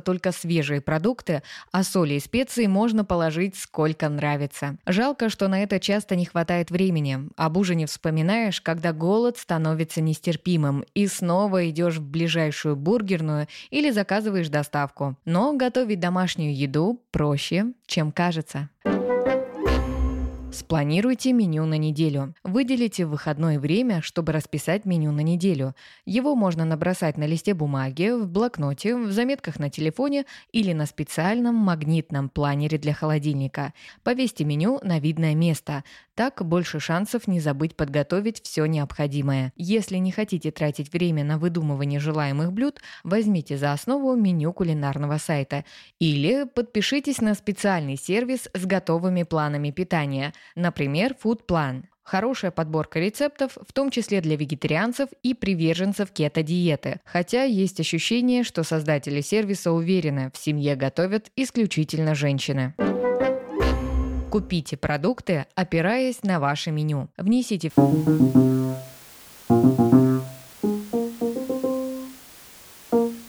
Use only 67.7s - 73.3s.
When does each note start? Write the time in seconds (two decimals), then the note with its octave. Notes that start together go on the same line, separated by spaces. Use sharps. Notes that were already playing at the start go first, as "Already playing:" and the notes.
67.77 C#3
67.91 D#3
68.07 D#3
68.20 C3
68.35 C3
69.50 A#2
69.63 C3
69.78 A#2
69.92 C3
70.63 G#3
70.93 A#3
71.21 A#3
71.36 C4
71.49 C4
71.63 C4
72.92 A#3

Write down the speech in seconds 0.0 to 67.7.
только свежие продукты, а соли и специи можно положить сколько нравится. Жалко, что на это часто не хватает времени. Об ужине вспоминаешь, когда голод становится нестерпимым, и снова идешь в ближайшую бургерную или заказываешь доставку. Но готовить домашнюю еду проще, чем кажется. Спланируйте меню на неделю. Выделите выходное время, чтобы расписать меню на неделю. Его можно набросать на листе бумаги, в блокноте, в заметках на телефоне или на специальном магнитном планере для холодильника. Повесьте меню на видное место. Так больше шансов не забыть подготовить все необходимое. Если не хотите тратить время на выдумывание желаемых блюд, возьмите за основу меню кулинарного сайта или подпишитесь на специальный сервис с готовыми планами питания, например, Plan. Хорошая подборка рецептов, в том числе для вегетарианцев и приверженцев кето-диеты. Хотя есть ощущение, что создатели сервиса уверены, в семье готовят исключительно женщины. Купите продукты, опираясь на ваше меню. Внесите